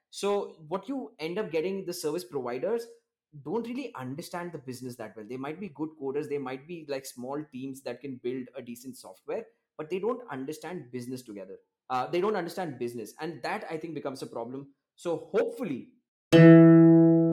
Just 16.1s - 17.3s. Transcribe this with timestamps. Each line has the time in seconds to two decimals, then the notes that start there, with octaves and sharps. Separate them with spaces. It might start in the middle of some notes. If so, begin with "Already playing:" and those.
16.33 E3